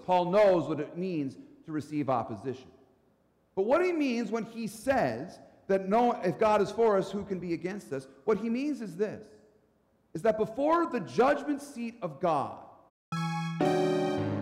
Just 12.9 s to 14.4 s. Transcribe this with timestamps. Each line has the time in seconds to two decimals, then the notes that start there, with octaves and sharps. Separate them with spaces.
13.12 E3 G#5 C#6 E6
13.61 C#2 C#4 D4 F#4 D5 D#5 G5
14.17 G#2 D#3